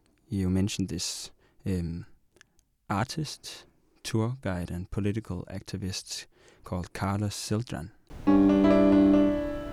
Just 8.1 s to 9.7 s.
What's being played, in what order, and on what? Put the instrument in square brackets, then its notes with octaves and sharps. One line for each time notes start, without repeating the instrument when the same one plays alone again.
[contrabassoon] G2 [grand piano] C#4
[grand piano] D4
E4
D4
D4
D4